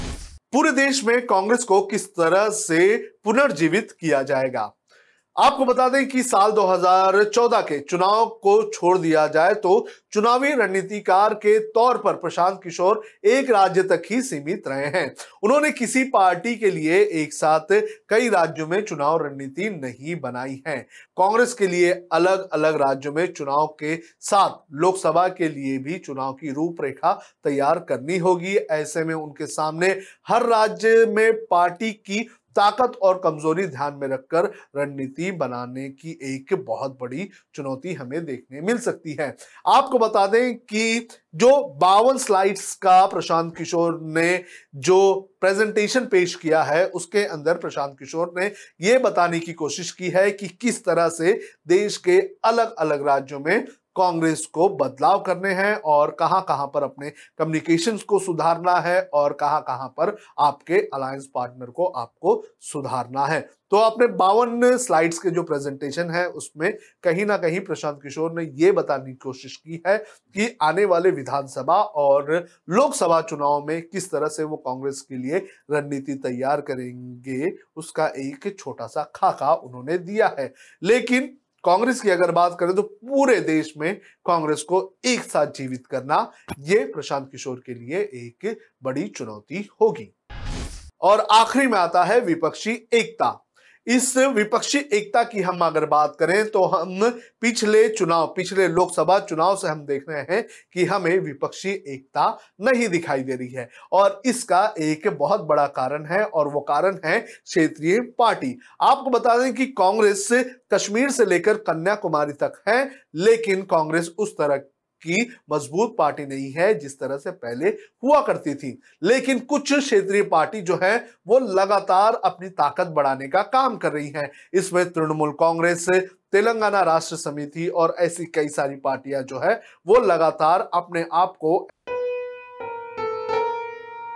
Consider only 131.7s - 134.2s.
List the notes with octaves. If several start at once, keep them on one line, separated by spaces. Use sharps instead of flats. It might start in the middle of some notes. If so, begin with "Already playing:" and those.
B4
A#4
A4
A4
A#4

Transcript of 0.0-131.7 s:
पूरे देश में कांग्रेस को किस तरह से पुनर्जीवित किया जाएगा? आपको बता दें कि साल 2014 के चुनाव को छोड़ दिया जाए तो चुनावी रणनीतिकार के तौर पर प्रशांत किशोर एक राज्य तक ही सीमित रहे हैं। उन्होंने किसी पार्टी के लिए एक साथ कई राज्यों में चुनाव रणनीति नहीं बनाई है। कांग्रेस के लिए अलग अलग राज्यों में चुनाव के साथ लोकसभा के लिए भी चुनाव की रूपरेखा तैयार करनी होगी। ऐसे में उनके सामने हर राज्य में पार्टी की ताकत और कमज़ोरी ध्यान में रखकर रणनीति बनाने की एक बहुत बड़ी चुनौती हमें देखने मिल सकती है। आपको बता दें कि जो बावन स्लाइड्स का प्रशांत किशोर ने जो प्रेजेंटेशन पेश किया है, उसके अंदर प्रशांत किशोर ने यह बताने की कोशिश की है कि किस तरह से देश के अलग अलग राज्यों में कांग्रेस को बदलाव करने हैं और कहाँ कहाँ पर अपने कम्युनिकेशन को सुधारना है और कहाँ कहाँ पर आपके अलायंस पार्टनर को आपको सुधारना है। तो आपने बावन स्लाइड्स के जो प्रेजेंटेशन है, उसमें कहीं ना कहीं प्रशांत किशोर ने यह बताने की कोशिश की है कि आने वाले विधानसभा और लोकसभा चुनाव में किस तरह से वो कांग्रेस के लिए रणनीति तैयार करेंगे, उसका एक छोटा सा खाका उन्होंने दिया है। लेकिन कांग्रेस की अगर बात करें तो पूरे देश में कांग्रेस को एक साथ जीवित करना यह प्रशांत किशोर के लिए एक बड़ी चुनौती होगी। और आखिरी में आता है विपक्षी एकता। इस विपक्षी एकता की हम अगर बात करें तो हम पिछले चुनाव, पिछले लोकसभा चुनाव से हम देख रहे हैं कि हमें विपक्षी एकता नहीं दिखाई दे रही है। और इसका एक बहुत बड़ा कारण है और वो कारण है क्षेत्रीय पार्टी। आपको बता दें कि कांग्रेस कश्मीर से लेकर कन्याकुमारी तक है, लेकिन कांग्रेस उस तरह की मज़बूत पार्टी नहीं है, जिस तरह से पहले हुआ करती थी। लेकिन कुछ क्षेत्रीय पार्टी जो है, वो लगातार अपनी ताकत बढ़ाने का काम कर रही है। इसमें तृणमूल कांग्रेस, तेलंगाना राष्ट्र समिति और ऐसी कई सारी पार्टियाँ जो है, वो लगातार अपने आप को